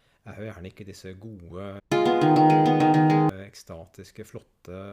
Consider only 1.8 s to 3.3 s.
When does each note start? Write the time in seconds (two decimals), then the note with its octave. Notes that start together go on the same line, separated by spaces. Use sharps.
1.91 G#3 F4
2.05 B3
2.21 D#3
2.36 D#3
2.50 G#3
2.66 B3
2.80 D#3
2.94 D#3
3.10 G#3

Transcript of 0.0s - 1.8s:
er jo gjerne ikke disse gode,